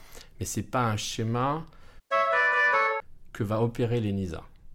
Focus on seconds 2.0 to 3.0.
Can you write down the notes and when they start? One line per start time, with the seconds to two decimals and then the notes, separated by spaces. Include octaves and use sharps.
2.11 C#5 E5
2.25 E5
2.32 B4 D5
2.52 B4 D5
2.72 A4 C#5